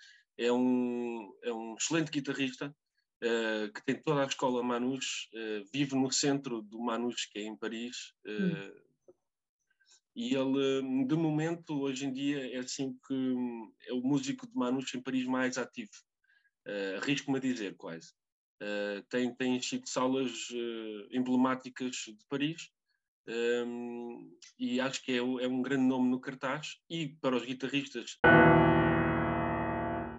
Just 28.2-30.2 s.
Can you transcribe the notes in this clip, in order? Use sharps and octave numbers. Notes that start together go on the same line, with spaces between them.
D#1 B1 E3 F#6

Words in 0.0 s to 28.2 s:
É um, é um excelente guitarrista uh, que tem toda a escola manouche, uh, vive no centro do manouche, que é em Paris. Uh, E ele, de momento, hoje em dia, é assim que é o músico de manouche em Paris mais ativo. Arrisco-me a dizer, quase. Uh, tem, tem enchido salas uh, emblemáticas de Paris um, e acho que é, é, um grande nome no cartaz e para os guitarristas